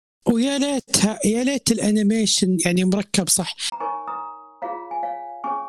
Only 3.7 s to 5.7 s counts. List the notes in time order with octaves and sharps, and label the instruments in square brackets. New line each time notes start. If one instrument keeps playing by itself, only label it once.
[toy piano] A#5
D#4 A#4 C#5 G#5 C#6
A#5 D#6
F4 G#4 C#5 F5 A#5
G#5
C#5 F5
C#4 G#4 C#5 G#5 C#6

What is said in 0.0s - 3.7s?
ويا ليتها يا ليت ال animation يعني مركب صح.